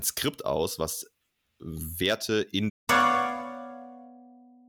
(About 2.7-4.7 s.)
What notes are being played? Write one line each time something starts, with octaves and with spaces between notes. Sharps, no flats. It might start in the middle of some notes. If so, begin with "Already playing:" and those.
B3 C#5 D5 F5 F#5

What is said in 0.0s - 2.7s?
Skript aus, was Werte in